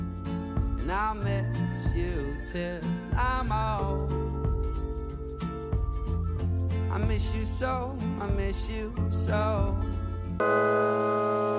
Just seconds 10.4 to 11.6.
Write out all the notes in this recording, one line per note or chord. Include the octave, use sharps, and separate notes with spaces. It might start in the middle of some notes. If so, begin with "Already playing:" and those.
Already playing: A2 G#3 B4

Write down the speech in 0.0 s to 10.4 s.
And I'll miss you till I'm old. I miss you so, I miss you so.